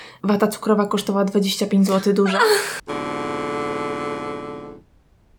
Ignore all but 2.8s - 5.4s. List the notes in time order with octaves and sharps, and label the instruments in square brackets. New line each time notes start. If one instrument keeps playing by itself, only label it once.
[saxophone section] F2 G#2 B2 D3